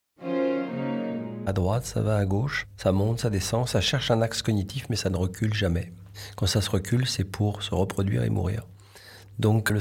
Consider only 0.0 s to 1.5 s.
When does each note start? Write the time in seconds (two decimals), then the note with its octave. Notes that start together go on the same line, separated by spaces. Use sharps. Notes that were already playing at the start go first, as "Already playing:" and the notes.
0.19 D#3 F#3 C#4 F4 C5
0.66 C#3 F#3 A#3 D#4
1.14 A#2 G#3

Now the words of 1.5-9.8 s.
à droite, ça va à gauche, ça monte, ça descend, ça cherche un axe cognitif, mais ça ne recule jamais. Quand ça se recule, c'est pour se reproduire et mourir. Donc le